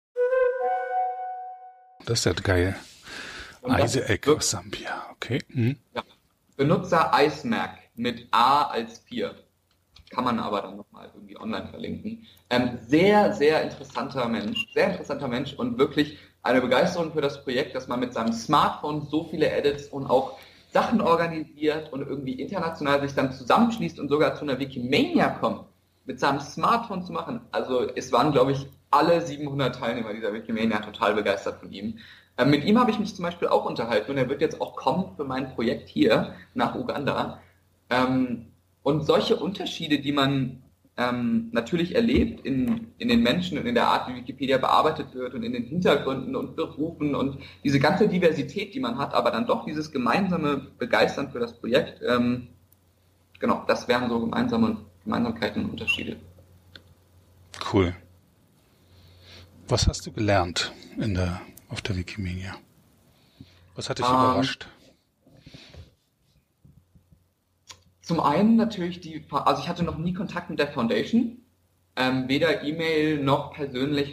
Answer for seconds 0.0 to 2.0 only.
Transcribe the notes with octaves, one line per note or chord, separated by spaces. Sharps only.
B4
C5
B4
F#5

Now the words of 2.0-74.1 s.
das ist ja geil. Isaac aus Sambia, okay. Mhm. Ja. Benutzer iSmack mit A als 4. Kann man aber dann nochmal irgendwie online verlinken. Ähm, sehr, sehr interessanter Mensch. Sehr interessanter Mensch und wirklich eine Begeisterung für das Projekt, dass man mit seinem Smartphone so viele Edits und auch Sachen organisiert und irgendwie international sich dann zusammenschließt und sogar zu einer Wikimania kommt, mit seinem Smartphone zu machen. Also es waren, glaube ich, alle 700 Teilnehmer dieser Wikimania total begeistert von ihm. Ähm, mit ihm habe ich mich zum Beispiel auch unterhalten und er wird jetzt auch kommen für mein Projekt hier nach Uganda. Ähm, und solche Unterschiede, die man ähm, natürlich erlebt in, in den Menschen und in der Art, wie Wikipedia bearbeitet wird und in den Hintergründen und Berufen und diese ganze Diversität, die man hat, aber dann doch dieses gemeinsame Begeistern für das Projekt, ähm, genau, das wären so gemeinsame Gemeinsamkeiten und Unterschiede. Cool. Was hast du gelernt in der auf der Wikimedia? Was hat dich um, ähm, überrascht? Zum einen natürlich die, also ich hatte noch nie Kontakt mit der Foundation, ähm, weder E-Mail noch persönlich